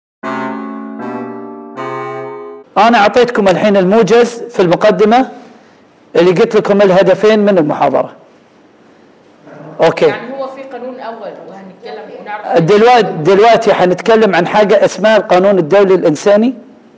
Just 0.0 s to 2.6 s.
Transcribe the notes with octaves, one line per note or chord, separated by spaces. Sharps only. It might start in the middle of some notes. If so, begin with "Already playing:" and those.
C3 A3 C#4 F#4
B2 A#3 D4 G4
C3 C4 F4 G#4